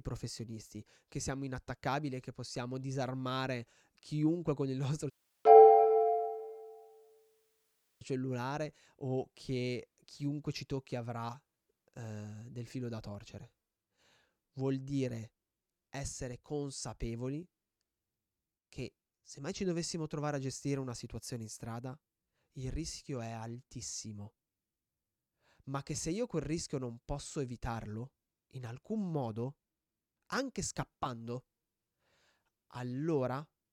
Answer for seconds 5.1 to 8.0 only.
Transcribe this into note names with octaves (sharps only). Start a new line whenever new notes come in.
A4 D5 F5 G5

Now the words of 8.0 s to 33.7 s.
cellulare o che chiunque ci tocchi avrà eh, del filo da torcere. Vuol dire essere consapevoli che se mai ci dovessimo trovare a gestire una situazione in strada, il rischio è altissimo. Ma che se io quel rischio non posso evitarlo, in alcun modo, anche scappando, allora